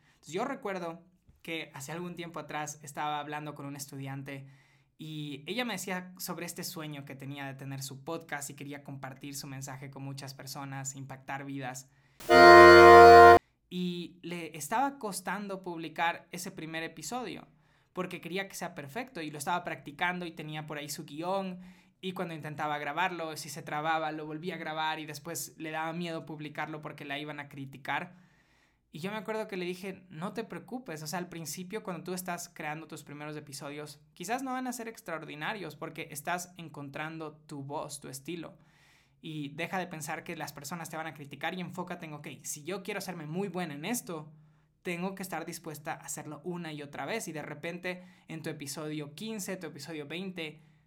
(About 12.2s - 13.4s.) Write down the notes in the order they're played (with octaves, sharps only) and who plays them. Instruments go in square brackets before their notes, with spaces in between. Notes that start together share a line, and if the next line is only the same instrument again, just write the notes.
[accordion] F2 F4 A#4 D#5 F5 F#6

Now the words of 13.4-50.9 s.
Y le estaba costando publicar ese primer episodio porque quería que sea perfecto y lo estaba practicando y tenía por ahí su guion y cuando intentaba grabarlo, si se trababa, lo volvía a grabar y después le daba miedo publicarlo porque la iban a criticar. Y yo me acuerdo que le dije, no te preocupes, o sea, al principio cuando tú estás creando tus primeros episodios, quizás no van a ser extraordinarios porque estás encontrando tu voz, tu estilo. Y deja de pensar que las personas te van a criticar y enfócate en, ok, si yo quiero hacerme muy buena en esto, tengo que estar dispuesta a hacerlo una y otra vez. Y de repente en tu episodio 15, tu episodio 20,